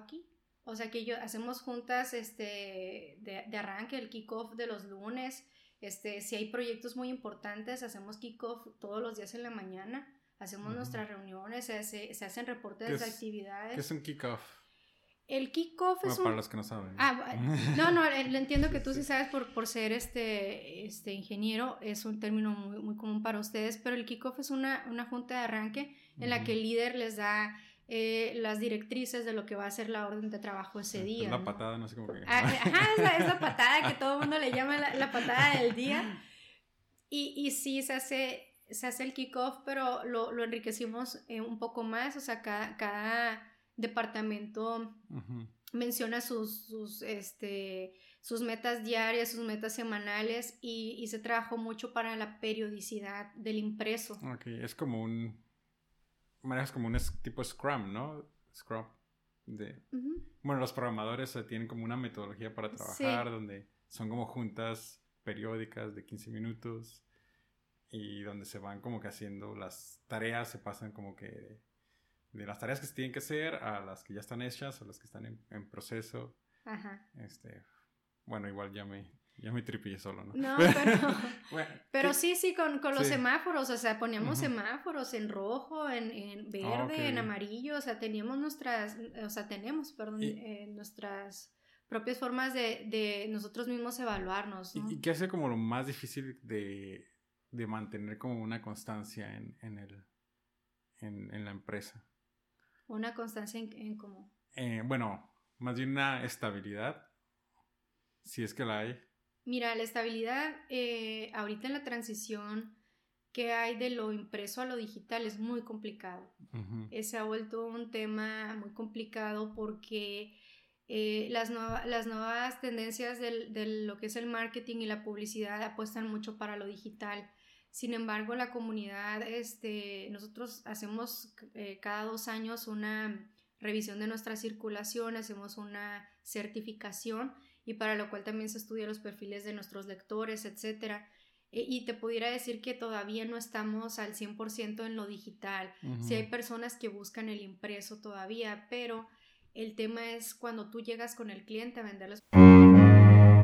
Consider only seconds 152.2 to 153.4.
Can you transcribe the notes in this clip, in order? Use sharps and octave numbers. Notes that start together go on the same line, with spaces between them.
F#2
G#2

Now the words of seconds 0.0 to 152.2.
aquí. O sea que yo, hacemos juntas este, de, arranque, el kickoff de los lunes, este, si hay proyectos muy importantes, hacemos kickoff todos los días en la mañana, hacemos nuestras reuniones, se, se, hacen reportes de actividades. ¿Qué es un kickoff? El kickoff es un... Para los que no saben. Ah, no, no, entiendo que tú sí, sabes por, por ser este, este ingeniero, es un término muy, muy común para ustedes, pero el kickoff es una, una junta de arranque en la que el líder les da eh, las directrices de lo que va a ser la orden de trabajo ese día. Es la patada, no sé cómo que... Ah, ajá, es la, patada que todo el mundo le llama la, patada del día. Y, y sí, se hace, se hace el kickoff, pero lo, lo enriquecimos eh, un poco más, o sea, cada... cada departamento menciona sus, sus, este, sus metas diarias, sus metas semanales y, se trabajó mucho para la periodicidad del impreso. Ok, es como un... Manejas como un tipo Scrum, ¿no? Scrum. De... Bueno, los programadores tienen como una metodología para trabajar donde son como juntas periódicas de 15 minutos y donde se van como que haciendo las tareas, se pasan como que de las tareas que se tienen que hacer a las que ya están hechas o las que están en, proceso. Ajá. Este, bueno, igual ya me, ya me tripillé solo, ¿no? No, pero, pero sí, sí, con, con los semáforos, o sea, poníamos semáforos en rojo, en, en verde, en amarillo, o sea, teníamos nuestras, o sea, tenemos, perdón, eh, nuestras propias formas de, de, nosotros mismos evaluarnos. ¿no? ¿Y, qué hace como lo más difícil de, de mantener como una constancia en, en, el, en, en la empresa? Una constancia en, cómo. Eh, bueno, más bien una estabilidad, si es que la hay. Mira, la estabilidad eh, ahorita en la transición que hay de lo impreso a lo digital es muy complicado. Se ha vuelto un tema muy complicado porque eh, las, las, nuevas tendencias de lo que es el marketing y la publicidad apuestan mucho para lo digital. Sin embargo, la comunidad, este, nosotros hacemos eh, cada dos años una revisión de nuestra circulación, hacemos una certificación y para lo cual también se estudian los perfiles de nuestros lectores, etc. E, y te pudiera decir que todavía no estamos al 100% en lo digital. Si hay personas que buscan el impreso todavía, pero el tema es cuando tú llegas con el cliente a venderles